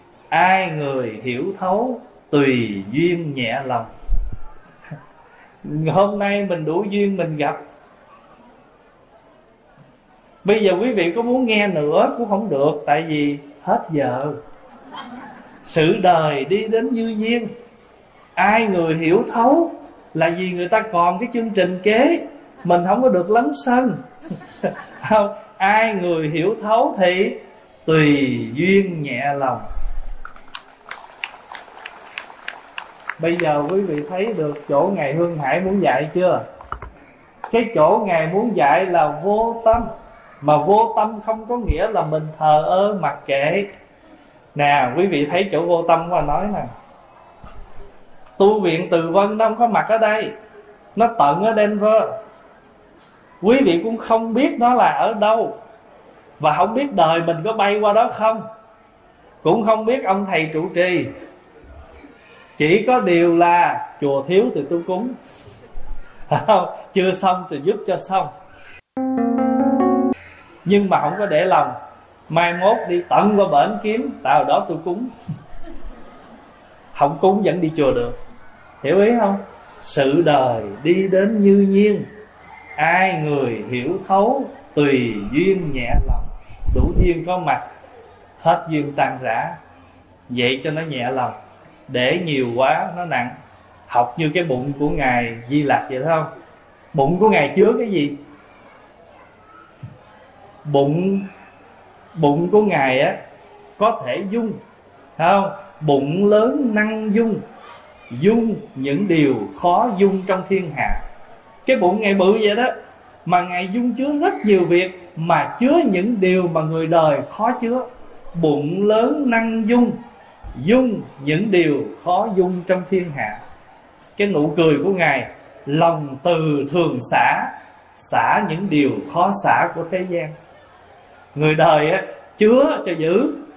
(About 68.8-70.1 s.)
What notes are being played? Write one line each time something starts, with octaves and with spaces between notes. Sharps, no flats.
C4
A#3
C4
C#4
F#4